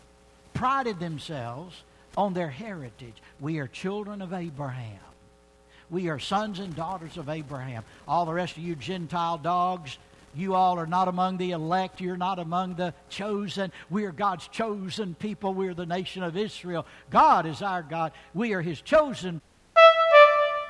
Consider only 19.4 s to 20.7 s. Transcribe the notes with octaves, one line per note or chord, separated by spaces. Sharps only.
E5
D5